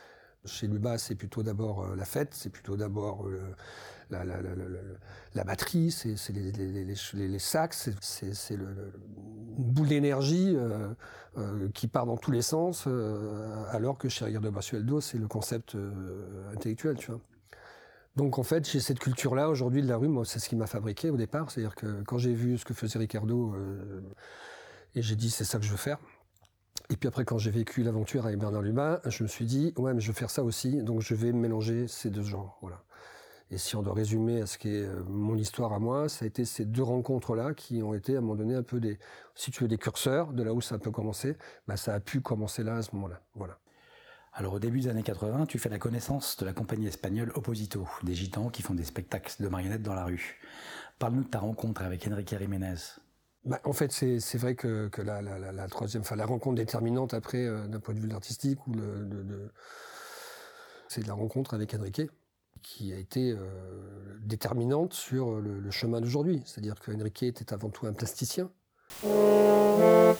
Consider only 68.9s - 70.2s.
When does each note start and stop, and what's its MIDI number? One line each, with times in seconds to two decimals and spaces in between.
69.04 69.84 38
69.04 69.84 56
69.73 70.11 53
69.73 70.11 57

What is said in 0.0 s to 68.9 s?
Chez Luba, c'est plutôt d'abord euh, la fête, c'est plutôt d'abord euh, la, batterie, c'est les, les, les, les, sacs, c'est une boule d'énergie euh, qui part dans tous les sens, alors que chez Ricardo Basueldo, c'est le concept intellectuel, tu vois. Donc en fait, j'ai cette culture-là aujourd'hui de la rue, moi c'est ce qui m'a fabriqué au départ, c'est-à-dire que quand j'ai vu ce que faisait Ricardo, et j'ai dit c'est ça que je veux faire, et puis après, quand j'ai vécu l'aventure avec Bernard Lubin, je me suis dit, ouais, mais je veux faire ça aussi, donc je vais mélanger ces deux genres. Voilà. Et si on doit résumer à ce qui est euh, mon histoire à moi, ça a été ces deux rencontres-là qui ont été à un moment donné un peu des, si tu veux, des curseurs de là où ça pu commencer. Bah, ça a pu commencer là à ce moment-là. Voilà. Alors au début des années 80, tu fais la connaissance de la compagnie espagnole Opposito, des gitans qui font des spectacles de marionnettes dans la rue. Parle-nous de ta rencontre avec Enrique Jiménez. Bah, en fait, c'est vrai que, que la, troisième, enfin la rencontre déterminante après, euh, d'un point de vue artistique, ou le, c'est la rencontre avec Enrique qui a été euh, déterminante sur le, chemin d'aujourd'hui. C'est-à-dire qu'Enrique était avant tout un plasticien,